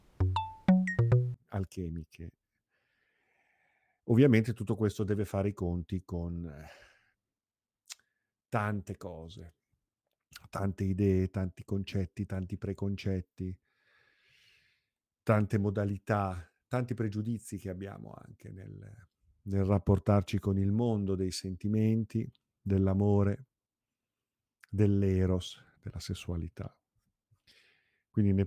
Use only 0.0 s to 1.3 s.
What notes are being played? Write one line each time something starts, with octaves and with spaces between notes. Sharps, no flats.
F#2
A5
F#3
A#6
A#2
B2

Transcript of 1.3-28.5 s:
alchemiche Ovviamente tutto questo deve fare i conti con eh, tante cose, tante idee, tanti concetti, tanti preconcetti, tante modalità, tanti pregiudizi che abbiamo anche nel, nel rapportarci con il mondo dei sentimenti, dell'amore, dell'eros, della sessualità. Quindi ne